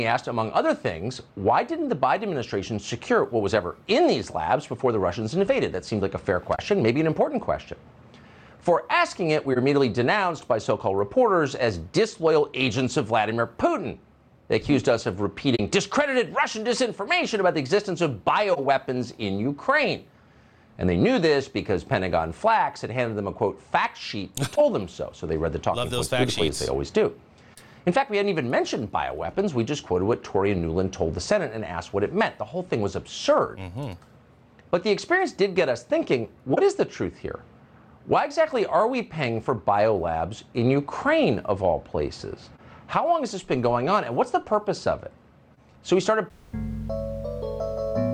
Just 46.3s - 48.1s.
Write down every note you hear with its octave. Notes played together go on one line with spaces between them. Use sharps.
A1 G2 D3 A3
C#5 E5
B4 D5
A4 C#5
C#5 E5
C#5 E5
A2 F#3 B3 C#5 E5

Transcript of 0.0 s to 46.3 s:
asked, among other things, why didn't the Biden administration secure what was ever in these labs before the Russians invaded? That seemed like a fair question, maybe an important question. For asking it, we were immediately denounced by so called reporters as disloyal agents of Vladimir Putin. They accused us of repeating discredited Russian disinformation about the existence of bioweapons in Ukraine. And they knew this because Pentagon Flacks had handed them a quote fact sheet told them so. So they read the talking Love those points fact as they always do. In fact, we hadn't even mentioned bioweapons. We just quoted what Toria Nuland told the Senate and asked what it meant. The whole thing was absurd. Mm-hmm. But the experience did get us thinking what is the truth here? Why exactly are we paying for biolabs in Ukraine, of all places? How long has this been going on, and what's the purpose of it? So we started